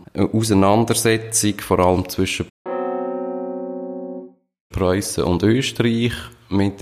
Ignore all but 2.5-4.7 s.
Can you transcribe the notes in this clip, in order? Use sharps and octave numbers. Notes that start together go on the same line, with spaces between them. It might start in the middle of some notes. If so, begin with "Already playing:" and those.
F#3 B3 C4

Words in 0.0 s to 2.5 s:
eine Auseinandersetzung, vor allem zwischen